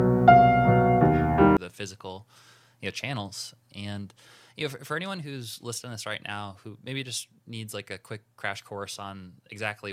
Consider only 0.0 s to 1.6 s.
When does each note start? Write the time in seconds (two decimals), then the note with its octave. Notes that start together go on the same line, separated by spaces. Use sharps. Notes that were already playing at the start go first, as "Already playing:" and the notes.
Already playing: C2 B2 F#3
0.28 C2 F5
0.65 B2 F#3
1.01 D#2
1.38 D#3 G3